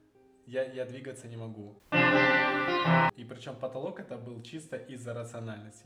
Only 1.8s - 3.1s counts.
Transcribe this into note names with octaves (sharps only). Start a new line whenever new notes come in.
C3 F3 D4
C4 D4 G4
F4
E2 C3 E3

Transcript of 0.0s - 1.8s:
я, я двигаться не могу.